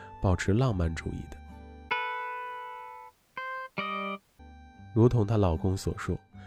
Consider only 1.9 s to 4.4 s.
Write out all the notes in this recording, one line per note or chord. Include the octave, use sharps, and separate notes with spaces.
A4 B4
C5
G3 D5 D#5 D#6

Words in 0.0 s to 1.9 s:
保持浪漫主义的，